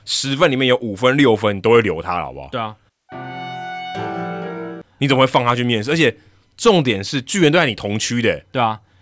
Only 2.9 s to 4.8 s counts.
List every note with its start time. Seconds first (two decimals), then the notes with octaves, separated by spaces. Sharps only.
3.12 C3 F3 D5 F#5 D6
3.95 A2 E3 F3 G3 E4 G4 A4
4.42 E4 A#4